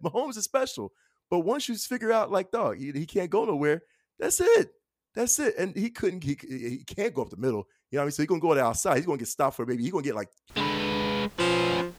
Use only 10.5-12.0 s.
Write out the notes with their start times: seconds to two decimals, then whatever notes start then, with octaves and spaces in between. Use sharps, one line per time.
10.57 D3 G#3 B4
11.39 F3 C#4 B4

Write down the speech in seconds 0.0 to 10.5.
Mahomes is special, but once you figure out, like, dog, he, he can't go nowhere. That's it. That's it. And he couldn't. He, he can't go up the middle. You know what I mean? So he's gonna go to the outside. He's gonna get stopped for maybe. He's gonna get like